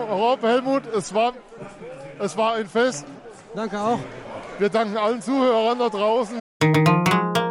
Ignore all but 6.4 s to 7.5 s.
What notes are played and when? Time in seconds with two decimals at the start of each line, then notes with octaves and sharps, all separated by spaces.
6.61 D#3
6.74 D#3
6.86 F3
7.06 F#3
7.11 G#3
7.35 A#3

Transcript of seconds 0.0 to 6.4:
Rob, Helmut, es war, es war ein Fest. Danke auch. Wir danken allen Zuhörern da draußen,